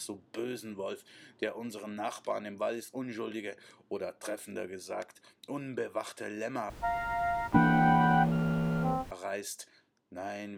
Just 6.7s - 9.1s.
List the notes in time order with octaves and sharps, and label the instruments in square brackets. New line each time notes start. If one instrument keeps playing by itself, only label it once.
[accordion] F5 A#5
[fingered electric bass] E3 A#3 D4 [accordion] F#5 G5 B5
[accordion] F6
C4